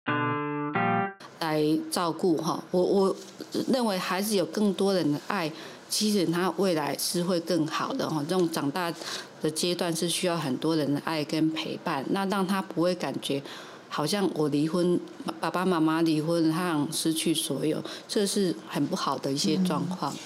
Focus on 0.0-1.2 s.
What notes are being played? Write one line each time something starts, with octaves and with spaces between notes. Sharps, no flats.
B2 D3 D4
A#2 F3 G3 G4